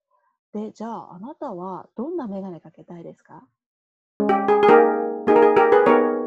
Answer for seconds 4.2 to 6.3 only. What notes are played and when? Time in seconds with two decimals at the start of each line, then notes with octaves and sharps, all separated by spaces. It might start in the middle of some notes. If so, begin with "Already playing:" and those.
Already playing: G#3 C#4
4.29 G4
4.48 G#4
4.63 G#4
4.68 A#3 D#4 G4 A#4
5.27 A#3 D#4 G4 G#4
5.36 A#4
5.42 G#4
5.57 G4 A#4
5.72 G#4 B4
5.86 B3 D#4 G4 A#4 C#5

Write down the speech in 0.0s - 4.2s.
で、じゃあ、あなたはどんなメガネかけたいですか？